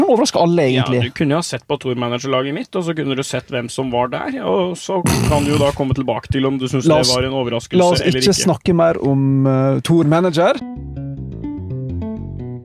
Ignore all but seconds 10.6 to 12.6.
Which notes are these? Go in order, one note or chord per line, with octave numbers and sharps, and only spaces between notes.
B3
C#2
C#3
C2
A1
D4
F#2
C3
F2
A3
F#1
B2